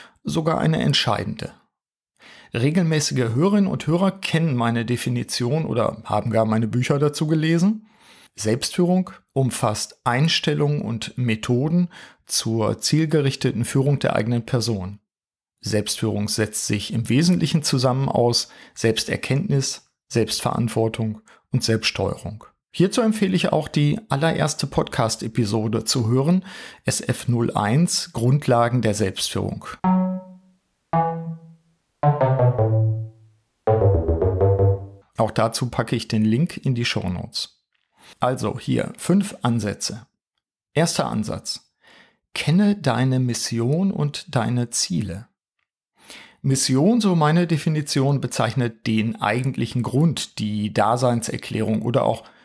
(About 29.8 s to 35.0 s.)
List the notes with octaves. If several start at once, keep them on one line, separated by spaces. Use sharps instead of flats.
F#3
E3
D3
C3
B2
A2
A2
G2
E2
E2
F#2
G2
G2